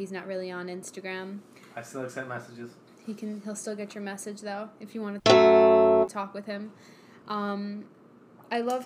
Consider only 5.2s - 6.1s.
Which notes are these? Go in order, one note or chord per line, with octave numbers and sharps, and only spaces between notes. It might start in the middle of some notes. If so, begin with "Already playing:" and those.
F#2 A3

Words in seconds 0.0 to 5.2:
he's not really on Instagram. I still accept messages. He can. He'll still get your message though if you want